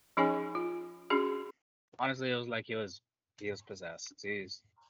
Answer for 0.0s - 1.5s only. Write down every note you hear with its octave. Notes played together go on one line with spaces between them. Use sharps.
F3 C#4 D#4 G#4 C#5 G#5
F4
C#4 D4 F#4 G#4